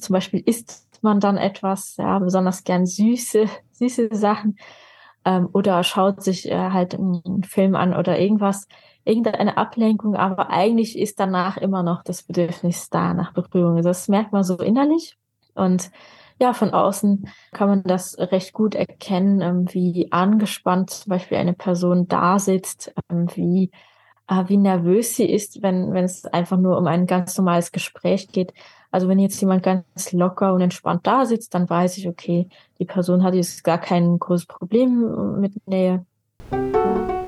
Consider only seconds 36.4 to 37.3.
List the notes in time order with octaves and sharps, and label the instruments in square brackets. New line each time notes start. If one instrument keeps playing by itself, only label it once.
[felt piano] C3 G4
F#4 A4
G3 A#3
F#4
F#4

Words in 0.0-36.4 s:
Zum Beispiel isst man dann etwas, ja, besonders gern süße, süße Sachen ähm, oder schaut sich äh, halt einen Film an oder irgendwas, irgendeine Ablenkung, aber eigentlich ist danach immer noch das Bedürfnis da nach Berührung. Das merkt man so innerlich und ja, von außen kann man das recht gut erkennen, ähm, wie angespannt zum Beispiel eine Person da sitzt, ähm, wie, wie nervös sie ist, wenn, wenn es einfach nur um ein ganz normales Gespräch geht. Also wenn jetzt jemand ganz locker und entspannt da sitzt, dann weiß ich, okay, die Person hat jetzt gar kein großes Problem mit Nähe